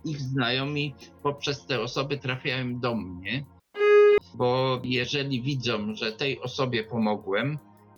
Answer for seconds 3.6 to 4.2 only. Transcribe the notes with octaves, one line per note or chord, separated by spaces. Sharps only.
G#4